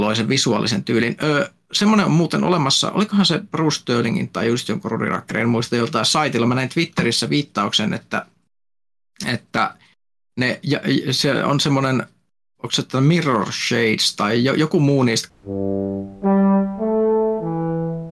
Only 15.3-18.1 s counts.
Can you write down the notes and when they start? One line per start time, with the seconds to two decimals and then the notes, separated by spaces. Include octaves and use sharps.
15.46 G2
16.23 G3
16.79 A3
17.39 E3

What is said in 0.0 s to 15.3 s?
loi sen visuaalisen tyylin. Öö, semmoinen on muuten olemassa, olikohan se Bruce Sterlingin tai just jonkun Rudy Rackerin, en muista joltain saitilla. Mä näin Twitterissä viittauksen, että, että ne, ja, se on semmoinen, onko se Mirror Shades tai joku muu niistä